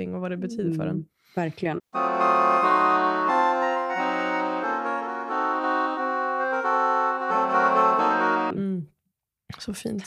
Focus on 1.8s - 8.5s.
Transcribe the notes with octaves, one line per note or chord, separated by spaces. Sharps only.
F#3 A3 C4 F4 D#6
C6 D#6
F#3 A3 D#4 F#4
C4 F4 A5 C6
A#5
C6
F#5 A#5
F#3 C4 D#4
A#3 C#4 F4 A4 C5
A#4 C#5
A4
F#4 A#4
C4 D#4 F#4 A4
F#4
C4 F#4
C5
A#4
C4 F#4 A4
F#4
F#3 A3 C4 A4
A4
F#4 A#4
A4
F#3 A#3 D#4 A4
C5
F#4 A#4